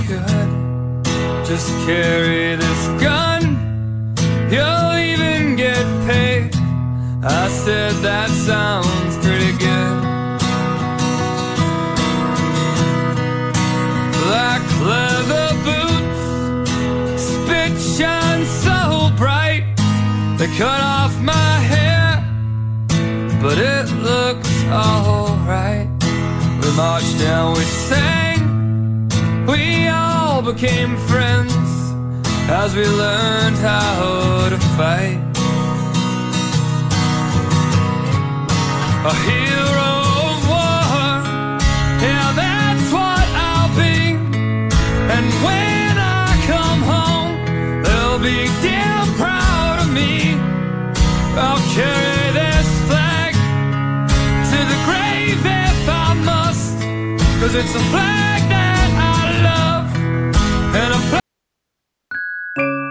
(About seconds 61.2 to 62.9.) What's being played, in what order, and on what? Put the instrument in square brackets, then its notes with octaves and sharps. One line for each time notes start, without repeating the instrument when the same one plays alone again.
[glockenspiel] F#6 G#6
[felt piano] C#3 C#5 D7 [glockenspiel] D6 E7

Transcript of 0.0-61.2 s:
could just carry this gun? You'll even get paid. I said that sounds pretty good. Like leather boots, spit shine so bright. They cut off my hair, but it looks alright. We marched down, we sang, we all became friends as we learned how to fight. A hero of war, yeah, that's what I'll be. And when I come home, they'll be damn proud of me. I'll carry this flag to the grave if I must, cause it's a flag